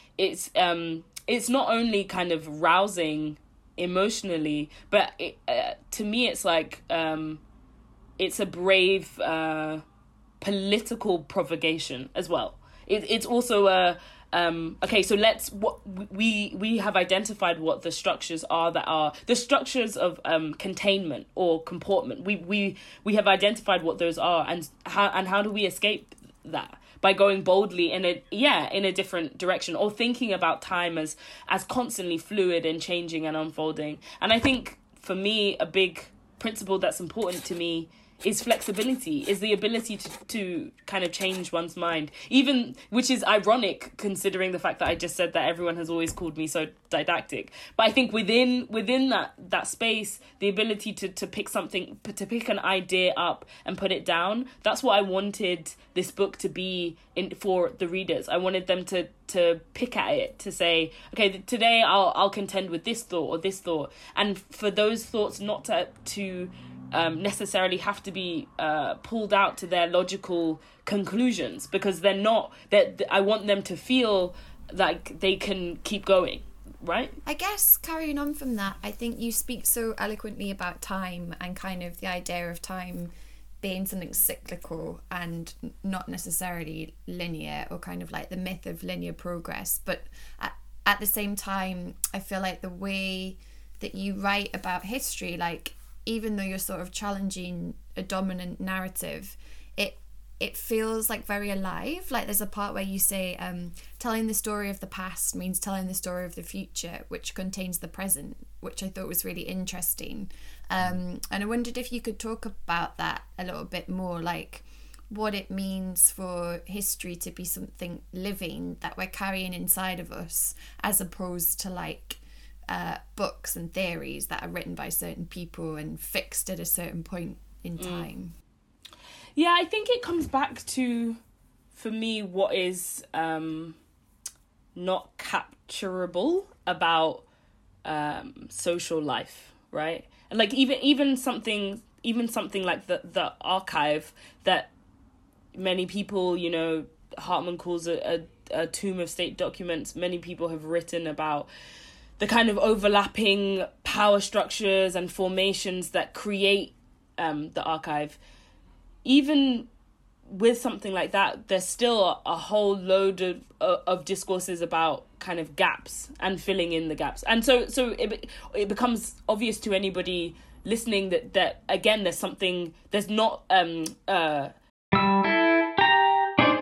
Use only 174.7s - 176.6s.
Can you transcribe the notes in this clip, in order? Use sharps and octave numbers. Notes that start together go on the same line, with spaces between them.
G3 E6
E4 A4
G4 A#5
D4 D#4 G#4 C5 D5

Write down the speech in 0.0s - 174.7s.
it's, um, it's not only kind of rousing emotionally, but it, uh, to me it's like, um, it's a brave uh, political provocation as well. It, it's also a um, okay so let's what we we have identified what the structures are that are the structures of um, containment or comportment. We we we have identified what those are and how and how do we escape that? By going boldly in a yeah in a different direction or thinking about time as as constantly fluid and changing and unfolding. And i think for me a big principle that's important to me is flexibility, is the ability to, to kind of change one's mind. Even, which is ironic considering the fact that I just said that everyone has always called me so didactic. But I think within within that that space, the ability to, to pick something, to pick an idea up and put it down, that's what I wanted this book to be in for the readers. I wanted them to to pick at it to say, okay, today I'll I'll contend with this thought or this thought, and for those thoughts not to to um, necessarily have to be uh, pulled out to their logical conclusions because they're not that I want them to feel like they can keep going right? I guess carrying on from that I think you speak so eloquently about time and kind of the idea of time being something cyclical and not necessarily linear or kind of like the myth of linear progress but at, at the same time I feel like the way that you write about history like even though you're sort of challenging a dominant narrative, it it feels like very alive. Like there's a part where you say, um, telling the story of the past means telling the story of the future, which contains the present, which I thought was really interesting. Um, and I wondered if you could talk about that a little bit more, like what it means for history to be something living that we're carrying inside of us, as opposed to like uh, books and theories that are written by certain people and fixed at a certain point in mm. time. Yeah, I think it comes back to, for me, what is um, not capturable about um, social life, right? And like even even something even something like the the archive that many people, you know, Hartman calls a, a, a tomb of state documents. Many people have written about the kind of overlapping power structures and formations that create um, the archive. Even with something like that, there's still a, whole load of of discourses about kind of gaps and filling in the gaps, and so so it it becomes obvious to anybody listening that that again there's something there's not um uh